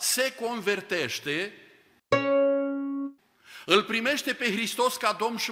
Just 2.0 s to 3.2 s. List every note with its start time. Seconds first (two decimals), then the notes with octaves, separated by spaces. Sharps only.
2.12 C#4 C#5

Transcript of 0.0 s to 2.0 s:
se convertește,